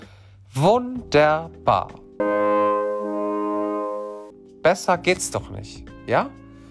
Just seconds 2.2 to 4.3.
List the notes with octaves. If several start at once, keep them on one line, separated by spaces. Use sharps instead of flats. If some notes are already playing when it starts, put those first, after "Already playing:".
Already playing: G#3 D#4 C5
G#3 D#4 C5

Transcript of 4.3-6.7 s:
Besser geht's doch nicht. Ja?